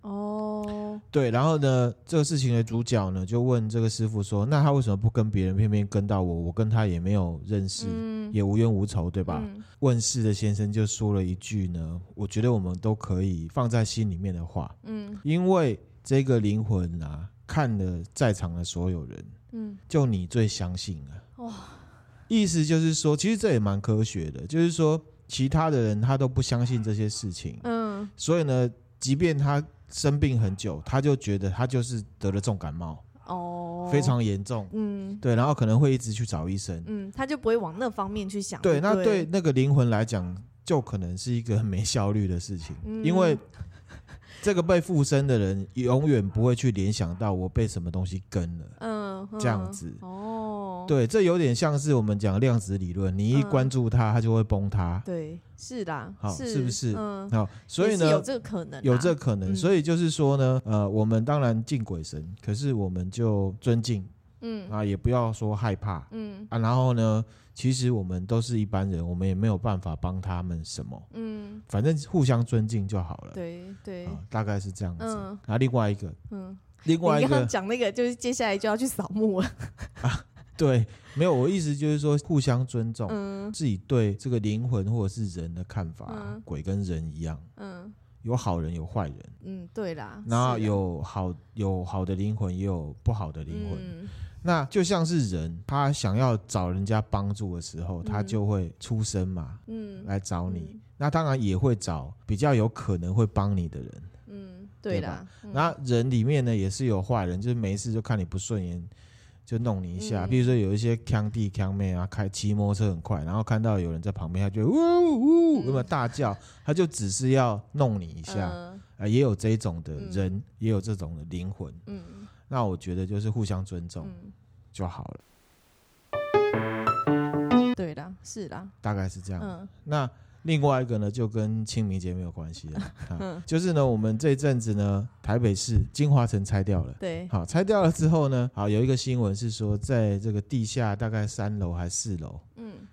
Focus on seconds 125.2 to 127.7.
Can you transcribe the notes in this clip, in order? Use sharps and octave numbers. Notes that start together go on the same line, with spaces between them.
D5
G#4
A2
E6
D3
D3
B3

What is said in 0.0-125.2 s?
哦，对。然后呢，这个事情的主角呢，就问这个师傅说：“那他为什么不跟别人，偏偏跟到我？我跟他也没有认识，嗯、也无冤无仇，对吧？”嗯、问世的先生就说了一句呢，我觉得我们都可以放在心里面的话。嗯，因为这个灵魂啊，看了在场的所有人，嗯，就你最相信啊。哇。意思就是说，其实这也蛮科学的，就是说，其他的人他都不相信这些事情，嗯，所以呢，即便他生病很久，他就觉得他就是得了重感冒，哦，非常严重，嗯，对，然后可能会一直去找医生，嗯，他就不会往那方面去想，对，那对那个灵魂来讲，就可能是一个很没效率的事情，嗯，因为。这个被附身的人永远不会去联想到我被什么东西跟了，嗯，这样子。哦，对，这有点像是我们讲量子理论，你一关注它，它就会崩塌，对，是的，好，是不是？嗯，好，所以呢，有这个可能，有这个可能，所以就是说呢，呃，我们当然敬鬼神，可是我们就尊敬。嗯。啊，也不要说害怕，嗯。啊，然后呢，其实我们都是一般人，我们也没有办法帮他们什么，嗯，反正互相尊敬就好了。对对，大概是这样子。嗯，然后另外一个，嗯，另外一个讲那个，就是接下来就要去扫墓了。啊，对，没有，我意思就是说互相尊重，嗯，自己对这个灵魂或者是人的看法，鬼跟人一样，嗯。有好人有坏人，嗯，对啦。然后有好有好的灵魂，也有不好的灵魂。嗯、那就像是人，他想要找人家帮助的时候，嗯、他就会出声嘛，嗯，来找你。嗯、那当然也会找比较有可能会帮你的人，嗯，对吧？嗯、那人里面呢，也是有坏人，就是没事就看你不顺眼。就弄你一下，比如说有一些腔弟腔妹啊，开骑摩托车很快，然后看到有人在旁边，他就呜呜，有没有大叫？他就只是要弄你一下，啊，也有这种的人，也有这种的灵魂。嗯，那我觉得就是互相尊重就好了。